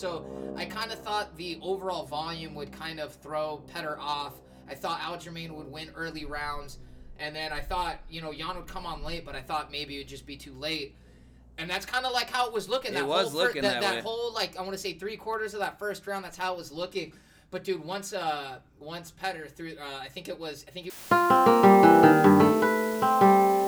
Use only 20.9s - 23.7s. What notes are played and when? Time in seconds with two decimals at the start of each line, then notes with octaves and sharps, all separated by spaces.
21.11 F4
21.30 C4
21.46 A#3
21.63 G3
21.83 E3
22.03 D#3
22.24 G2
22.40 A3
22.62 B4
23.02 C4
23.21 G3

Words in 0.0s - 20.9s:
So I kind of thought the overall volume would kind of throw Petr off. I thought Aljamain would win early rounds. And then I thought, you know, Yan would come on late, but I thought maybe it would just be too late. And that's kind of like how it was looking. It That was whole fir- looking that, that way. whole like I want to say three quarters of that first round. That's how it was looking. But dude, once uh once Petr threw, uh, I think it was I think he